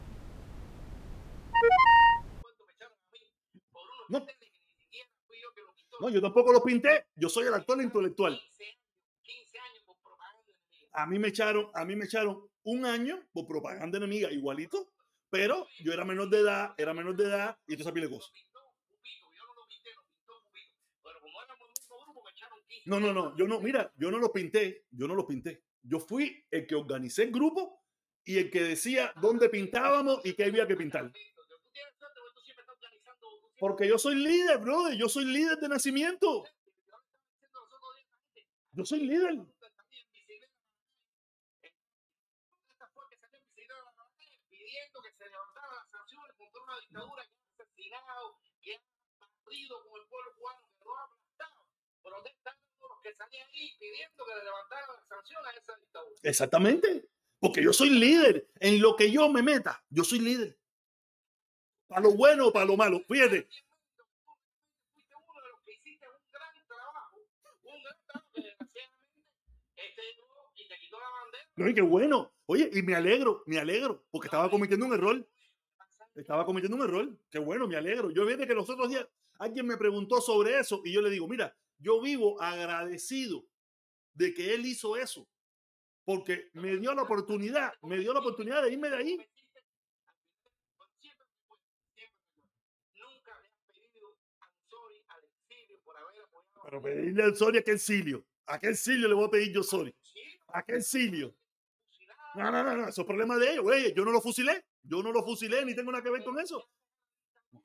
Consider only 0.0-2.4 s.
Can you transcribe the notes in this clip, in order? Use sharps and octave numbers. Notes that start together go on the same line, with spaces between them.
A#5
A#4
F#5
C6
A#5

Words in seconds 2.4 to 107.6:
No. yo tampoco lo pinté. Yo soy el actor intelectual. A mí me echaron, a mí me echaron un año por propaganda enemiga, igualito, pero yo era menor de edad, era menor de edad y entonces pile cosas. No, no, no, yo no, mira, yo no lo pinté, yo no lo pinté. Yo fui el que organicé el grupo y el que decía dónde pintábamos y qué había que pintar. Porque yo soy líder, brother. Yo soy líder de nacimiento. Yo soy líder. pidiendo que se levantaran las sanciones contra una dictadura que ha asesinado, que ha partido con el pueblo cubano, que lo ha aplastado. Protestando los que salían ahí pidiendo que le levantaran las sanciones a esa dictadura. Exactamente. Porque yo soy líder. En lo que yo me meta, yo soy líder. Para lo bueno o para lo malo. Fíjate. No, y qué bueno. Oye, y me alegro, me alegro, porque estaba cometiendo un error. Estaba cometiendo un error. Qué bueno, me alegro. Yo vi que los otros días alguien me preguntó sobre eso y yo le digo, mira, yo vivo agradecido de que él hizo eso, porque me dio la oportunidad, me dio la oportunidad de irme de ahí Pero pedirle al Soria a qué Silio. ¿A qué Silio le voy a pedir yo Soria? ¿A qué Silio? No, no, no, no, eso es problema de ellos, güey. Yo no lo fusilé. Yo no lo fusilé ni tengo nada que ver con eso.